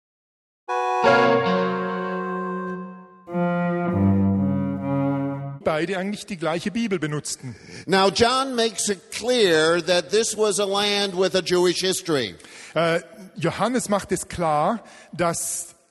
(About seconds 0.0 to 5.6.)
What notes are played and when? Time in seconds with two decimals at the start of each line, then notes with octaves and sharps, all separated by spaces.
0.69 F#4 B4 G#5
1.04 C3 A#3 A#4 C#5 F5
1.46 F#3 C5
3.30 F3
3.92 G2
4.37 C#3
4.81 C#3